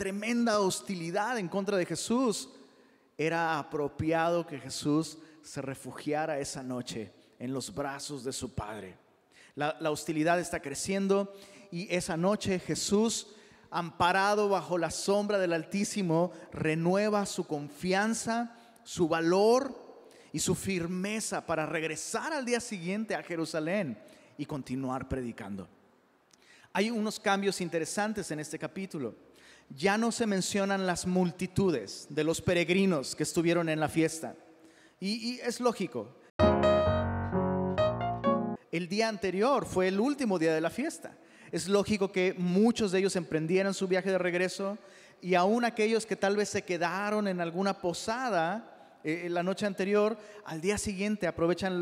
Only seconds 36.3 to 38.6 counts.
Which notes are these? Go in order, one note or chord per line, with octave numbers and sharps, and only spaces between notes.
F2 C#3 F3 G#3 D#5
D#5
F#1
F#2 C#3 F#3
A#1 D#5
F5
A#2 F3 G#3 C#5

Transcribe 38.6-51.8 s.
el día anterior fue el último día de la fiesta. Es lógico que muchos de ellos emprendieran su viaje de regreso y aún aquellos que tal vez se quedaron en alguna posada eh, la noche anterior, al día siguiente aprovechan